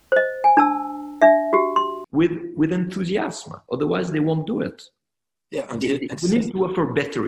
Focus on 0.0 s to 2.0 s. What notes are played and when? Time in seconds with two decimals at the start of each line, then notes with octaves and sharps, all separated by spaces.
0.12 C5 D#5
0.44 G#5
0.57 D4 A5 E6
1.22 D4 E5
1.53 F#4 G4
1.76 C6